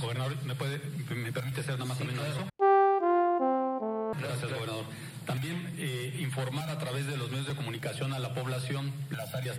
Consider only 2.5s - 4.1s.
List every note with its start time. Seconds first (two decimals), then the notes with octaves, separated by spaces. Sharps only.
2.61 G4
3.01 F4
3.40 C4
3.80 A3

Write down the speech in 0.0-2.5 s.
Gobernador, ¿me, puede, me permite hacer nada más o menos eso?